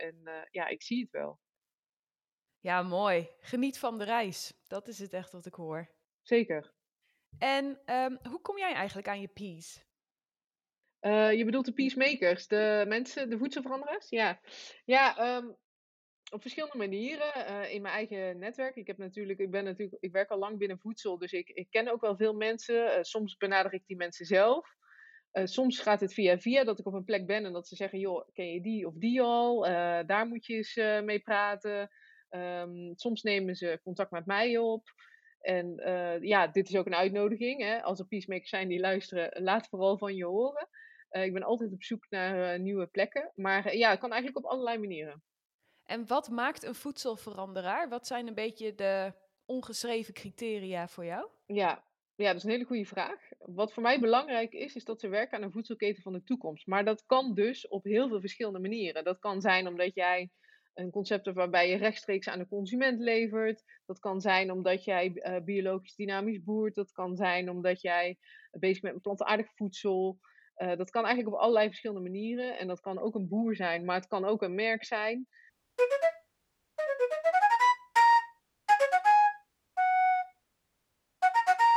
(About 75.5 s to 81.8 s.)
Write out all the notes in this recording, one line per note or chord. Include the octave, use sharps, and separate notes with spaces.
B4
C#5
E5
D#5
C#5
B4
D#5
E5
F#5
G#5
A#5
B5
A#5
G#5
C#5
F#5
G#5
F#5
F#5
A#5
F#5
A#5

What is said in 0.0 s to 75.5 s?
En eh, ja, ik zie het wel. Ja, mooi. Geniet van de reis. Dat is het echt wat ik hoor. Zeker. En ehm, hoe kom jij eigenlijk aan je peace? Eh, je bedoelt de peacemakers, de mensen, de voedselveranderaars? Ja, ja ehm, op verschillende manieren eh, in mijn eigen netwerk. Ik, heb natuurlijk, ik, ben natuurlijk, ik werk al lang binnen voedsel, dus ik, ik ken ook wel veel mensen. Eh, soms benader ik die mensen zelf. Soms gaat het via via dat ik op een plek ben en dat ze zeggen: joh, ken je die of die al? Daar moet je eens mee praten. Ehm, soms nemen ze contact met mij op. En eh, ja, dit is ook een uitnodiging. Hè? Als er peacemakers zijn die luisteren, laat vooral van je horen. Eh, ik ben altijd op zoek naar eh, nieuwe plekken. Maar ja, het kan eigenlijk op allerlei manieren. En wat maakt een voedselveranderaar? Wat zijn een beetje de ongeschreven criteria voor jou? Ja. ja, dat is een hele goede vraag. Wat voor mij belangrijk is, is dat ze werken aan een voedselketen van de toekomst. Maar dat kan dus op heel veel verschillende manieren. Dat kan zijn omdat jij een concept waarbij je rechtstreeks aan de consument levert. Dat kan zijn omdat jij eh, biologisch dynamisch boert. Dat kan zijn omdat jij bezig bent met plantaardig voedsel. Uh, dat kan eigenlijk op allerlei verschillende manieren. En dat kan ook een boer zijn, maar het kan ook een merk zijn.